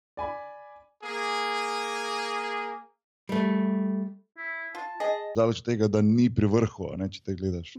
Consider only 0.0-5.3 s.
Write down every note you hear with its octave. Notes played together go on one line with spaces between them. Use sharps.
D5 G#5 B5
A#3 G#4
G3 A3
E4
F4 A5
G#4 D#5